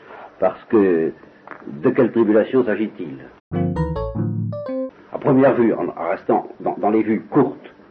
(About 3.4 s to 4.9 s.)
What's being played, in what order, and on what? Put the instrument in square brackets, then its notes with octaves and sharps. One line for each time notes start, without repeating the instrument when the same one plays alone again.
[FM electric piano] G2 D3 F3 A#3 C4 F4
D2 D#3 E3 B4 A#5
A1 A4 C#5
A2 D3 E3 F3
D5
C4 C5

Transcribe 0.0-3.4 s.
Parce que de quelle tribulation s'agit-il?